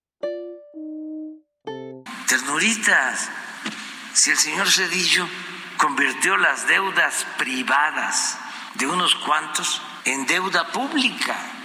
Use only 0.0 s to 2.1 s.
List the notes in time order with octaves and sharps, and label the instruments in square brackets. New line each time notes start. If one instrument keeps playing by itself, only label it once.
[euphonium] F4 [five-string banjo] D5
[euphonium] D#4
[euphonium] C3 [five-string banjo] A4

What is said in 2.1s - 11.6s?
ternuritas. Si el señor Cedillo convirtió las deudas privadas de unos cuantos en deuda pública